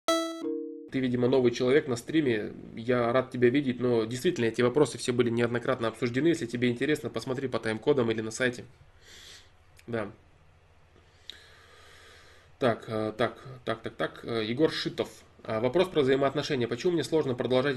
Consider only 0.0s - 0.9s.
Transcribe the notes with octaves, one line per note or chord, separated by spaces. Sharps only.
E4 E5
D4 E4 A#4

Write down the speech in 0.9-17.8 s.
ты, видимо, новый человек на стриме. Я рад тебя видеть, но действительно эти вопросы все были неоднократно обсуждены. Если тебе интересно, посмотри по тайм-кодам или на сайте. Да. Так, э, так, так, так, так. Э, Егор Шитов. Вопрос про взаимоотношения. Почему мне сложно продолжать